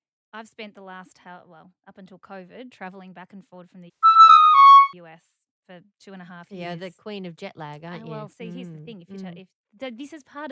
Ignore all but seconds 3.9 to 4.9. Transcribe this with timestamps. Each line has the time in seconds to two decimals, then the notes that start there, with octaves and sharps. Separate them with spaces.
4.03 E6
4.19 E6
4.29 D#6
4.54 C#6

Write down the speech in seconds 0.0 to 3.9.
I've spent the last how well up until COVID traveling back and forward from the